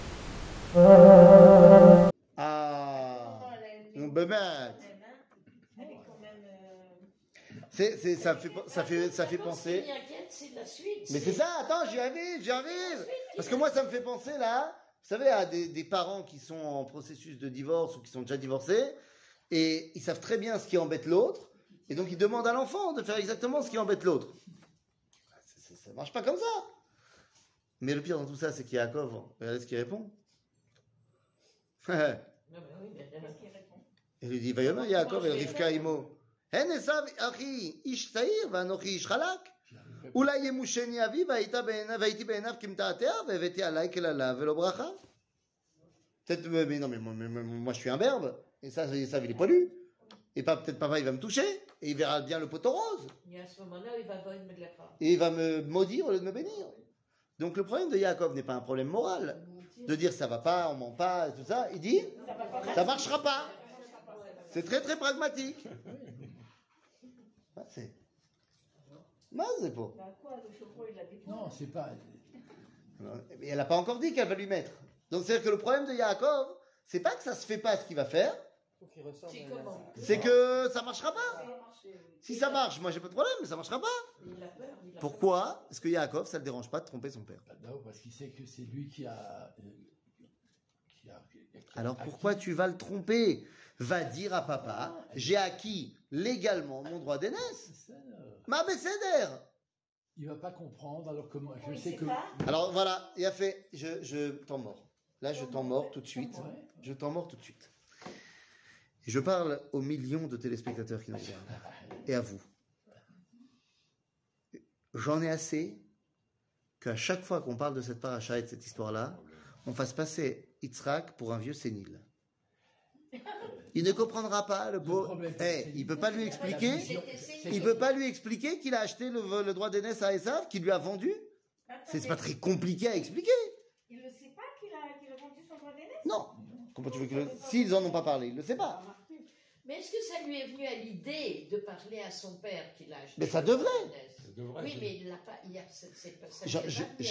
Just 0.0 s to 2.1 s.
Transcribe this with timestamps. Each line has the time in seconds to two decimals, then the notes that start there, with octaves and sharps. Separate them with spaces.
0.75 F3
0.85 G3
0.96 F3
1.07 G3
1.17 F3
1.27 G3
1.38 F3
1.47 G3
1.58 F3
1.69 G3
1.79 F3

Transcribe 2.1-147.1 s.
Ah. Maman, elle est- Mon bébé. Elle est quand même. euh, C'est, c'est, ça fait, ça fait, ça fait penser. Mais c'est ça, attends, j'y arrive, j'y arrive. Parce que moi, ça me fait penser là, vous savez, à des, des parents qui sont en processus de divorce ou qui sont déjà divorcés, et ils savent très bien ce qui embête l'autre, et donc ils demandent à l'enfant de faire exactement ce qui embête l'autre. Ça, ça, ça marche pas comme ça. Mais le pire dans tout ça, c'est qu'il y a Yaakov, regardez ce qu'il répond. Non, mais oui, mais- Qu'est-ce qu'il répond Il lui dit, ויאמר יעקב אל רבקה אמו, הן עשיו אחי איש צעיר ואנוכי איש חלק. אולי ימושני אבי והיית בעיניו, והייתי בעיניו כמתעתע והבאתי עליי קללה ולא ברכה. Peut-être, mais mais non, mais moi, mais- mais moi je suis un berbe, et ça, ça il est poilu. Et pas, peut-être papa il va me toucher, et il verra bien le poteau rose, Et à ce moment-là, il va et il me maudire au lieu de me bénir. Donc le problème de Yaakov n'est pas un problème moral, de dire ça va pas, on ment pas, et tout ça. Il dit, Ça pas marchera pas. C'est très très pragmatique. C'est. Moi, c'est pas. Non, c'est pas. Mais elle n'a pas encore dit qu'elle va lui mettre. Donc c'est-à-dire que le problème de Yaakov, c'est pas que ça se fait pas ce qu'il va faire, C'est que ça marchera pas. Si ça marche, moi j'ai pas de problème, mais ça marchera pas. Pourquoi Est-ce que Yaakov, ça le dérange pas de tromper son peur D'abord parce qu'il sait que c'est lui qui a. euh, qui a- qui a- Alors pourquoi tu vas le tromper? Va dire à papa, j'ai acquis légalement mon droit d'aînesse. Euh, Ma bécéder Il va pas comprendre alors que moi, je sais que. Alors voilà, il a fait, je, je t'en mords. Là, je t'en mords tout de suite. Je t'en mords tout de suite. Et je parle aux millions de téléspectateurs qui nous regardent. Et à vous. J'en ai assez qu'à chaque fois qu'on parle de cette paracha et de cette histoire-là, on fasse passer Yitzhak pour un vieux sénile. Il ne comprendra pas, le pauvre. problème, Eh, c'est- il peut pas lui expliquer. Il peut pas lui expliquer qu'il a acheté le, le droit d'aînesse à Esav, qu'il lui a vendu. C'est c'est pas très compliqué à expliquer. Il ne sait pas qu'il a, qu'il a vendu son droit d'aînesse Non. Comment tu veux que le... S'ils en ont pas parlé, il le sait pas. Mais est-ce que ça lui est venu à l'idée de parler à son père qu'il a acheté Mais ça devrait. Ça devrait. Oui, mais il l'a pas. Il a, pas, ça Je,